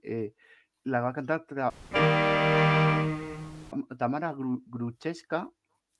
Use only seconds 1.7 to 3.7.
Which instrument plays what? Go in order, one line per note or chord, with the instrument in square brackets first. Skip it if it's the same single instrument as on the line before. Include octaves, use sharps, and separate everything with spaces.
[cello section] D#3 [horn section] G3 A#3 D5